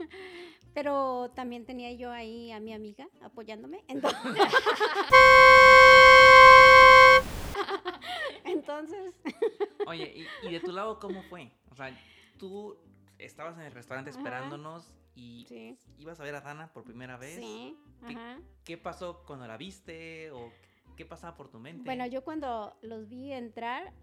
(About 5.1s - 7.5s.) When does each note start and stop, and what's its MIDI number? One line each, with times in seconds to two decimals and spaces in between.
5.13 7.16 72
5.13 7.16 84
5.13 7.16 85